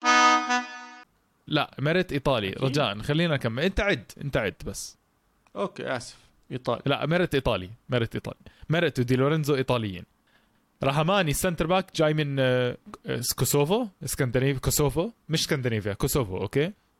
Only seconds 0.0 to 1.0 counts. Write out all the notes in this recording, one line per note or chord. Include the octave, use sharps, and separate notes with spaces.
B3 D#4
B3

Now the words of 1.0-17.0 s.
لا ميريت إيطالي. رجاء خلينا نكمل. أنت عد أنت عد بس. okay آسف. إيطالي. لا ميريت إيطالي ميريت إيطالي. ميريت ودي لورينزو إيطاليين. رحماني ال center back جاي من آه، آه، كوسوفو اسكندنافيا كوسوفو مش اسكندنافيا كوسوفو okay؟